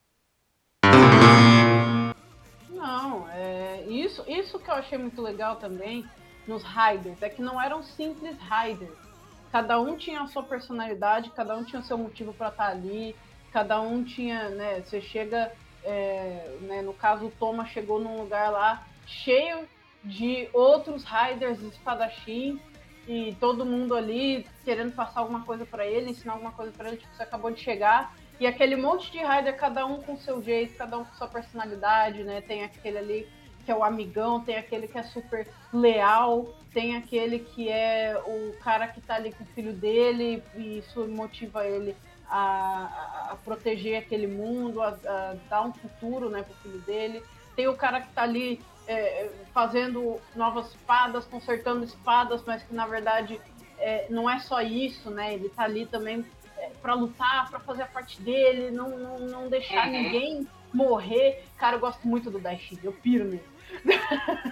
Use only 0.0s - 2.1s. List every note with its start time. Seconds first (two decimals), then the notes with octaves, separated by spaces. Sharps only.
0.83 G2
0.93 C3
1.02 A#2
1.12 A2
1.21 A#2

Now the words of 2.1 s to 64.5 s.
Não, é, isso, isso que eu achei muito legal também nos Riders, é que não eram simples Riders. Cada um tinha a sua personalidade, cada um tinha o seu motivo para estar ali, cada um tinha, né, você chega, é, né, no caso o Thomas chegou num lugar lá cheio de outros Riders espadachins e todo mundo ali querendo passar alguma coisa para ele, ensinar alguma coisa para ele, tipo, você acabou de chegar, e aquele monte de rider, cada um com seu jeito, cada um com sua personalidade, né? Tem aquele ali que é o amigão, tem aquele que é super leal, tem aquele que é o cara que tá ali com o filho dele e isso motiva ele a, a proteger aquele mundo, a, a, dar um futuro né, pro filho dele. Tem o cara que tá ali é, fazendo novas espadas, consertando espadas, mas que na verdade é, não é só isso, né? Ele tá ali também para lutar, para fazer a parte dele, não, não, não deixar uhum. ninguém morrer. Cara, eu gosto muito do Dash, eu piro nele.